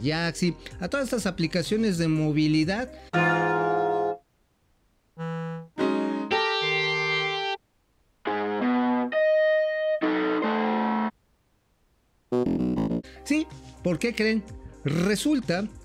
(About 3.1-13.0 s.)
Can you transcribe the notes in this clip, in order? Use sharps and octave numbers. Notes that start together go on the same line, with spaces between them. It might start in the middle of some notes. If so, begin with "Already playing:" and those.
G#2 E3 F4
E3
F#3 G#3 C#4 D#4
G4 A4 A#4
D#3 C6
G#2 G#3
B2
D#5
D#4 A4
A3 C5
B2
F1
B1
A1
A#1